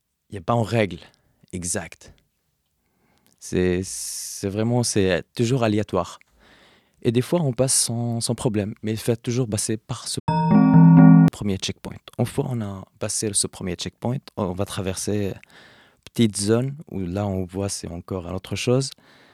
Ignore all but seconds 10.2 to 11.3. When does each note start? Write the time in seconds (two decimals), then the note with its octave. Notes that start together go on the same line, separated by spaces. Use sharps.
10.28 E3 A#5
10.51 G#3 C4
10.74 E3
10.97 G#3 C4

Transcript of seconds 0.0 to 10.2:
Il n'y a pas en règle exacte. C'est vraiment, c'est toujours aléatoire. Et des fois, on passe sans, sans problème, mais il faut toujours passer par ce